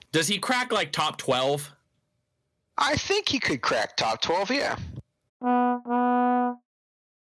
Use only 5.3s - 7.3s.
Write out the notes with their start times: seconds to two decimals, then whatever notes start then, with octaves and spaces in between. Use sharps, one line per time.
5.43 B3
5.88 B3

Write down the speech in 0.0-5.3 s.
Does he crack like top twelve? I think he could crack top 12, yeah.